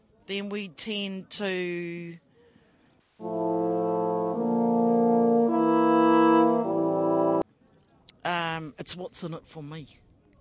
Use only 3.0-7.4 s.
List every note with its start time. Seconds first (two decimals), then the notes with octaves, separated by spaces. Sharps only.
3.20 A2 F3 A3 E4
4.35 D3 F3 A#3
5.49 E3 A#3 E4
6.63 A2 E3 G3 C4 E4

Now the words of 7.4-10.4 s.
Um, it's what's in it for me,